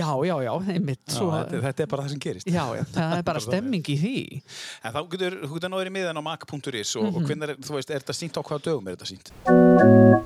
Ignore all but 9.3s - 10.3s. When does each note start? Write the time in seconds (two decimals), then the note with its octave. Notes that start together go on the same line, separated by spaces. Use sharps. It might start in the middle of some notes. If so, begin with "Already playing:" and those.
9.47 F3 B3 F#4 B4 D5
9.80 A2 G#3 B3 F#4 C#5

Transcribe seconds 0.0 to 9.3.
Já, já, já, einmitt svo, þetta, þetta er bara það sem gerist Já, já, það er bara stemming í því En þá getur, þú getur náður í miðan á mac.is og, Mhm. og hvernig, er, þú veist, er þetta sínt á hvaða dögum er þetta sínt?